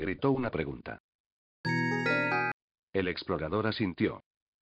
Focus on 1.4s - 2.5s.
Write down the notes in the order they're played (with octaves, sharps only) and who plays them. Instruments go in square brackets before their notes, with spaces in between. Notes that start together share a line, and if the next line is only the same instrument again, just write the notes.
[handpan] B2 E3 [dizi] A#5 [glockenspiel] G#6 C#7
[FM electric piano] G#4
[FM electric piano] C4 D4 [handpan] A#4 [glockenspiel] F6 B6 D#7
[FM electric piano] F#4 D#6 [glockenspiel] G#5 G6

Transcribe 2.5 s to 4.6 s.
El explorador asintió.